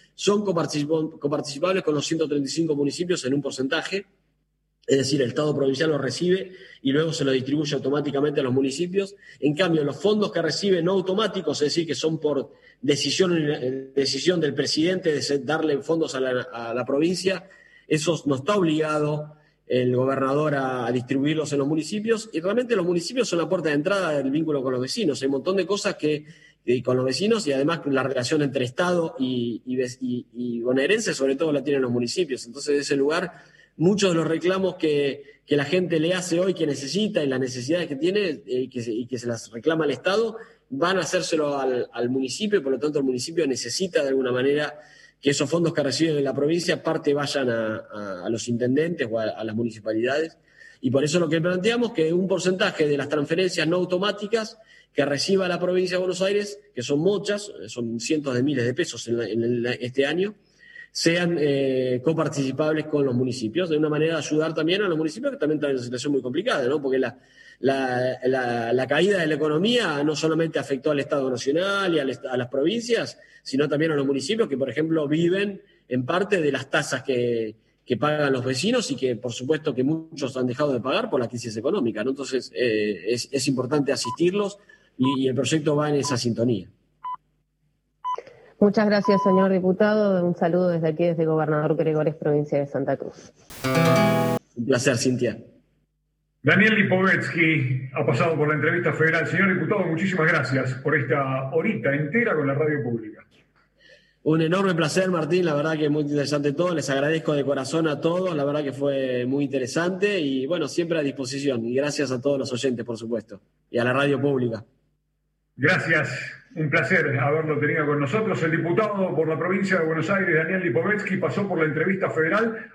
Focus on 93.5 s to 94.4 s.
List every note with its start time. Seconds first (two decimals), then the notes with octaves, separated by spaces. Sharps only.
93.64 C3
93.75 E3
93.85 B2
93.96 G#3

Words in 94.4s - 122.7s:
Un placer, Cintia. Daniel Lipovetsky ha pasado por la entrevista federal. Señor diputado, muchísimas gracias por esta horita entera con la radio pública. Un enorme placer, Martín. La verdad que es muy interesante todo. Les agradezco de corazón a todos. La verdad que fue muy interesante y bueno, siempre a disposición. Y gracias a todos los oyentes, por supuesto. Y a la radio pública. Gracias. Un placer haberlo tenido con nosotros. El diputado por la provincia de Buenos Aires, Daniel Lipovetsky, pasó por la entrevista federal.